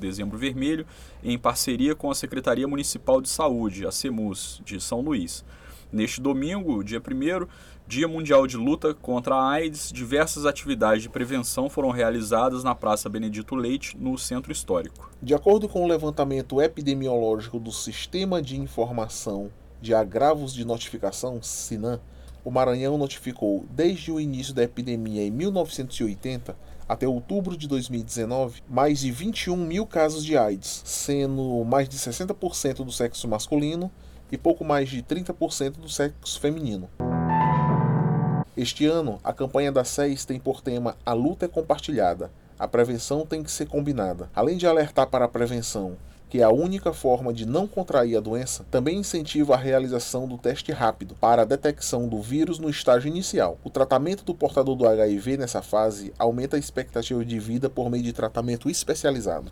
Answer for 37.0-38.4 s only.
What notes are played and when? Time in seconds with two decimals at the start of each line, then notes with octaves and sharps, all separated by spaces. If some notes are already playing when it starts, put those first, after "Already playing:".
Already playing: E2 B2
37.12 E2
37.29 A5
37.41 D2 B5
37.69 E1
37.98 E1